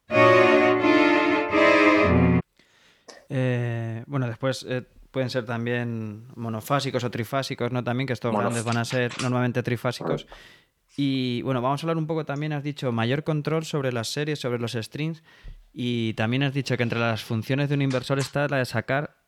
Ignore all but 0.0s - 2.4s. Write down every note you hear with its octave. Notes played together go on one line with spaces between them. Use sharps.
A#2 D4 F4 F#4 C#5 D#5
D4 D#4 F4 A4
D#4 E4 G#4 C5 D5 D#5
F2 B2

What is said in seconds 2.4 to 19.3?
Eh, bueno, después pueden ser también monofásicos o trifásicos, ¿no? También que estos grandes van a ser normalmente trifásicos. Y bueno, vamos a hablar un poco también, has dicho, mayor control sobre las series, sobre los strings, y también has dicho que entre las funciones de un inversor está la de sacar